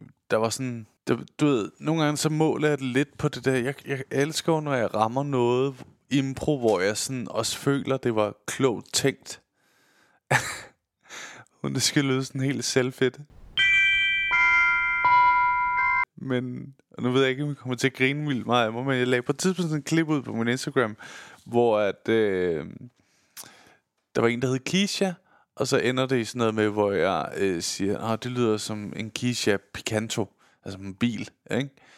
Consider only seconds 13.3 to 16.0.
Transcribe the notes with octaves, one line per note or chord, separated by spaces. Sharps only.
G6 B6 D7 G7
B5 F6 C7
B5 F6 C7
C6 G6 C7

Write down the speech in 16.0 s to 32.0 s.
Men og nu ved jeg ikke, om jeg kommer til at grine vildt meget af mig, men jeg lagde på et tidspunkt sådan en klip ud på min Instagram, hvor at, øh, der var en, der hed Kisha, og så ender det i sådan noget med, hvor jeg øh, siger, at det lyder som en Kisha Picanto, altså en bil, ikke?